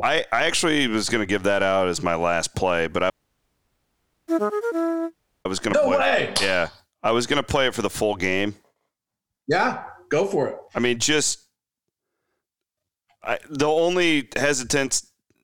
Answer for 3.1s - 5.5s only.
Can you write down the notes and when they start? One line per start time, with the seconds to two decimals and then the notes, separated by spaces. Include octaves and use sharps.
4.29 E4
4.40 G#3
4.51 G#4
4.62 A#4
4.73 E4